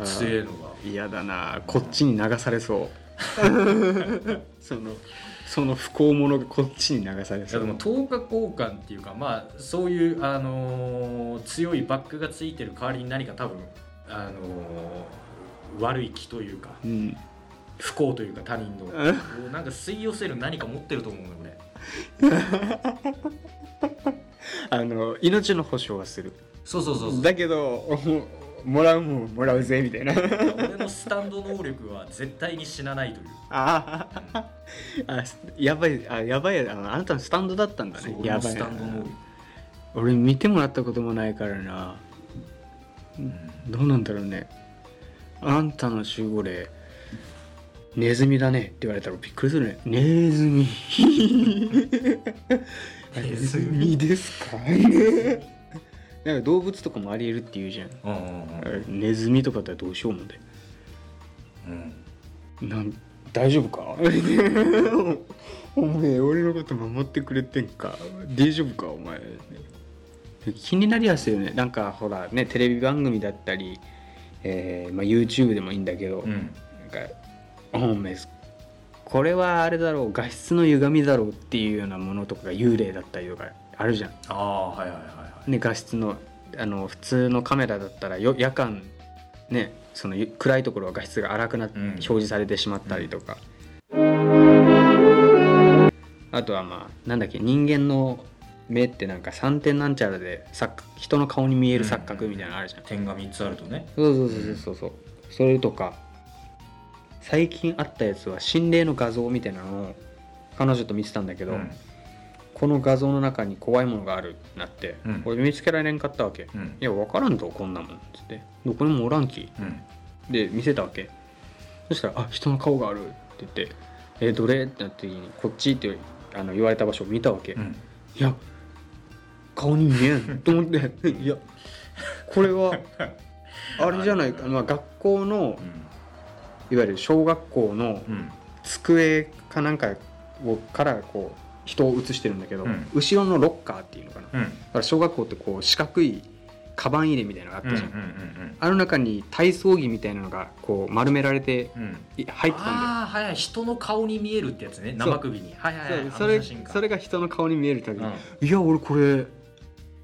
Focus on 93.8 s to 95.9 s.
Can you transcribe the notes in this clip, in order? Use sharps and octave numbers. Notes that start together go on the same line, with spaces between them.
D#3 G#3 C4 D#4
D#4
E4
A4
D#3 G#3 C#4 F#4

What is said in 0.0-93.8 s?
強えのが。嫌だな。こっちに流されそう。そのその不幸者がこっちに流されいやでそうも等価交換っていうかまあそういう、あのー強いバックがついてる代わりに何か多分、あのー悪い気というかうん。不幸というか他人の。をなんか吸い寄せる何か持ってると思うのよ俺あの命の保証はする。そうそうそうそう。だけどももらうもんもらうぜみたいな。俺のスタンド能力は絶対に死なないという。あー。あやばいあやばいああなたのスタンドだったんだね。やばい。スタンド能力。俺見てもらったこともないからな。どうなんだろうね。あんたの守護霊ネズミだねって言われたらびっくりするね。ネズミ。ネズミですか？なんか動物とかもありえるって言うじゃん。うんうんネズミとかだったらどうしようもんでうんうん。なん大丈夫か？お前俺のこと守ってくれてんか？大丈夫か？お前。気になりやすいよね。なんかほらねテレビ番組だったり、えーまあ、YouTube でもいいんだけど、うん。なんかこれはあれだろう画質の歪みだろうっていうようなものとかが幽霊だったりとかあるじゃん。ああはいはいはいはい。ね、画質のあの普通のカメラだったらよ夜間ねそのゆ暗いところは画質が荒くなってうん。表示されてしまったりとか、